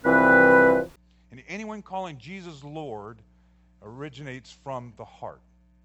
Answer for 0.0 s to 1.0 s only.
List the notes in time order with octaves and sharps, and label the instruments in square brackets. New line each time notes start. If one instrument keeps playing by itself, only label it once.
[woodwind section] C2 E3 F3 C4 B4